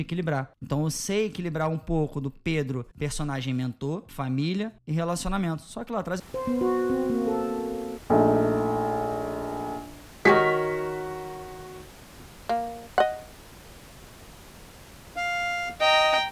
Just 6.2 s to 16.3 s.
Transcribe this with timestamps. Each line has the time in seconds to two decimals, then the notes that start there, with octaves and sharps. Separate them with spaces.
6.34 C5
6.47 B3
6.61 F#4
6.90 C4
7.10 A#3
7.27 A4
8.10 A#1 A3 D#4
10.25 D#3 G#3 F#4 G4 A#4 C#5 B6
12.49 A#3
12.98 D#5 F#5
15.17 F5
15.81 D#5 G5 A#5